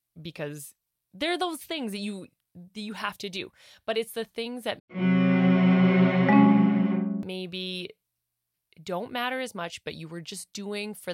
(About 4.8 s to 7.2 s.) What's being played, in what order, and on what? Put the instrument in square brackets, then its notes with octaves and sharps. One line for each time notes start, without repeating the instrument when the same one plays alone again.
[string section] C3 F#3
[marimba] G#3 C#4